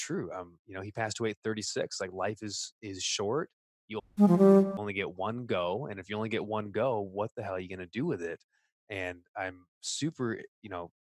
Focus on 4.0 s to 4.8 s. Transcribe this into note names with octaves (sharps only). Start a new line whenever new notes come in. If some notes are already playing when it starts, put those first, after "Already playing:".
G#3
F3
G3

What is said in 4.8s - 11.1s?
only get one go and if you only get one go what the hell are you going to do with it? And i'm super you know